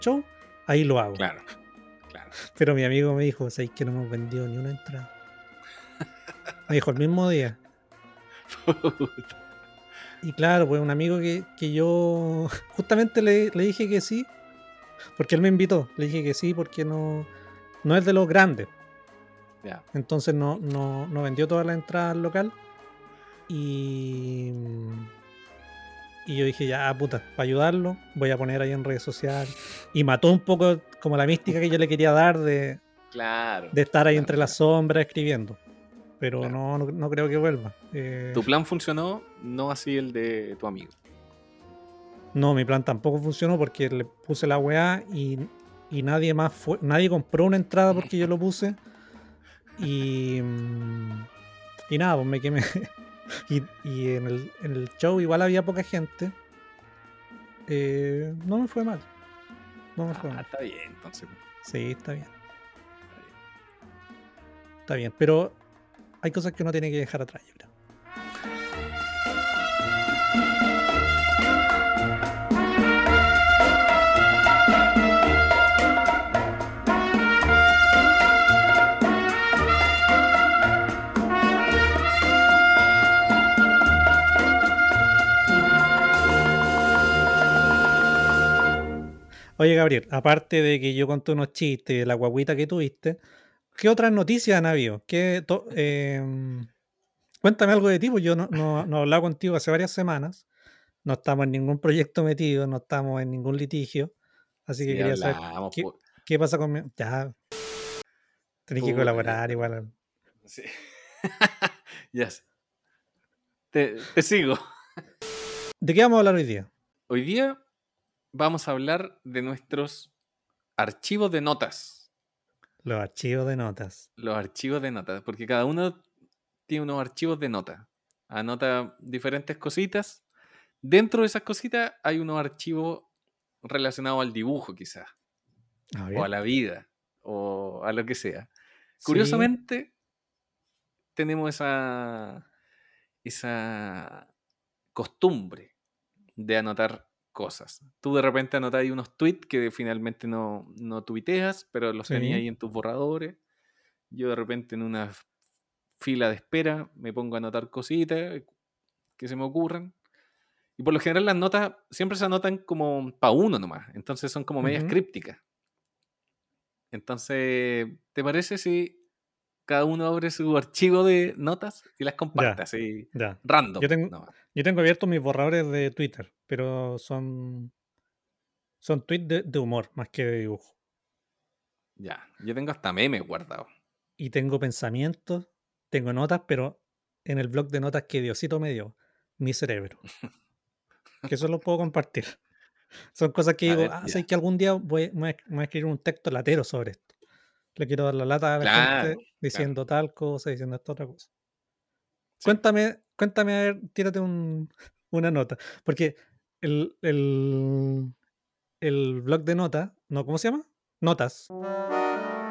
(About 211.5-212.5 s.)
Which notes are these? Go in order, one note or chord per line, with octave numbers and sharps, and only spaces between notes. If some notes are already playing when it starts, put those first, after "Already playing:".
Already playing: F#3
G3
D4 F#4 A#4 D#5
G3 A3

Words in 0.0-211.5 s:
show, ahí lo hago. Claro. claro. Pero mi amigo me dijo, ¿sabéis que no hemos vendido ni una entrada? Me dijo el mismo día. y claro, pues un amigo que, yo justamente le, dije que sí, porque él me invitó. Le dije que sí porque no, no es de los grandes. Entonces no, no, no vendió toda la entrada al local. Y. Y yo dije, ya, puta, para ayudarlo, voy a poner ahí en redes sociales. Y mató un poco como la mística que yo le quería dar de, claro, de estar ahí entre las sombras escribiendo. Pero no, no, creo que vuelva. Eh, tu plan funcionó, no así el de tu amigo. No, mi plan tampoco funcionó porque le puse la weá y, y nadie más fue. Nadie compró una entrada porque yo lo puse. Y. Mm, y nada, pues me quemé. Y, en, el, show igual había poca gente. Eh, no me fue mal. No me fue ah, mal. Está bien, entonces. Sí, está bien. Está bien, pero hay cosas que uno tiene que dejar atrás, yo Oye, Gabriel, aparte de que yo conté unos chistes de la guaguita que tuviste, ¿qué otras noticias han habido? ¿Qué em, cuéntame algo de ti, pues yo no, no, he hablado contigo hace varias semanas. No estamos en ningún proyecto metido, no estamos en ningún litigio. Así que quería saber qué, pasa con Ya. Tenés que colaborar igual. Sí. yes. te, te sigo. ¿De qué vamos a hablar hoy día? Hoy día vamos a hablar de nuestros archivos de notas. Los archivos de notas. Los archivos de notas, porque cada uno tiene unos archivos de notas. Anota diferentes cositas. Dentro de esas cositas hay unos archivos relacionados al dibujo, quizás. o a la vida, o a lo que sea. Curiosamente, tenemos esa, esa costumbre de anotar cosas. Tú de repente anotas ahí unos tweets que finalmente no, no tuiteas, pero los tenías ahí en tus borradores. Yo de repente en una fila de espera me pongo a anotar cositas que se me ocurren. Y por lo general las notas siempre se anotan como para uno nomás, entonces son como medias crípticas. Entonces, ¿te parece si cada uno abre su archivo de notas y las comparte así random. Yo tengo, yo tengo abiertos mis borradores de Twitter, pero son son tweets de, humor más que de dibujo. Ya, yo tengo hasta memes guardados. Y tengo pensamientos, tengo notas, pero en el blog de notas que Diosito me dio, mi cerebro. que eso lo puedo compartir. Son cosas que digo, ah, sé que algún día voy, voy, a escribir un texto latero sobre esto le quiero dar la lata a la gente diciendo tal cosa, diciendo esta otra cosa. Cuéntame, cuéntame, a ver, tírate una nota. Porque el, el, el blog de notas, ¿no? ¿Cómo se llama? Notas,